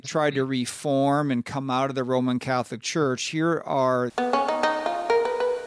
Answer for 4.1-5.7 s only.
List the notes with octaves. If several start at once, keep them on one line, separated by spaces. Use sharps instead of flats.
B3
C#4
D#4
D#4
F4
A#4
B4
B4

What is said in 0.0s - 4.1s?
tried to reform and come out of the Roman Catholic Church, here are